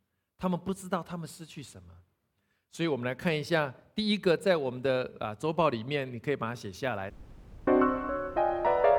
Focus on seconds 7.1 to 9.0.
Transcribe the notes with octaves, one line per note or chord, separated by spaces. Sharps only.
C4 D4 F#4 C5 D5 D#5
C6 C#6 E6 F#6
C#5
F4 D5 D#5 G5 G#5
B4 D5 E5 F#5 A#5
G#4 C#5 D5 E5 F5 A#5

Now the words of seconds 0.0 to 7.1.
他们不知道他们失去什么。所以我们来看一下，第一个在我们的啊周报里面，你可以把它写下来。